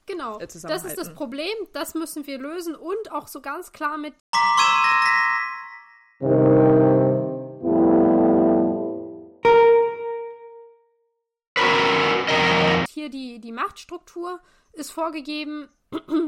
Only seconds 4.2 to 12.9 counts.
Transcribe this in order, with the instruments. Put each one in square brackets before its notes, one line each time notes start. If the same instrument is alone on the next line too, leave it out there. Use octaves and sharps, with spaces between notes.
[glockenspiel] A#5 C6 D6 B6
C6 C#6 E6 G#6 D#7 E7
A#6
A#6 B6
[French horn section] G2 C3 D#3
F2 A2 G3 B3 E4 G4
[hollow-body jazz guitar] A#4
[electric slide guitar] F#4 A#4 B4
F2 G3 A#4 D#5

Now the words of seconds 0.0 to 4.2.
Genau. äh, Das ist das Problem, das müssen wir lösen und auch so ganz klar mit